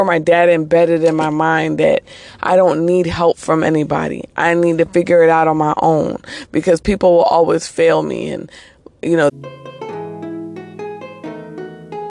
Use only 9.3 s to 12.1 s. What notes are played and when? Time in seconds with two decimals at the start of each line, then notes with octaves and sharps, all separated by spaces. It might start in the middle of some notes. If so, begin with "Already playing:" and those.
Already playing: E2 C#3 E3
9.44 C5
9.66 C5
9.81 A4
9.89 G#2 E3 G#3 G#4
10.22 E4
10.56 F#4
10.79 G#4
11.01 C5
11.24 E2 D#3 A3 D#4
11.58 F#4
11.92 G#4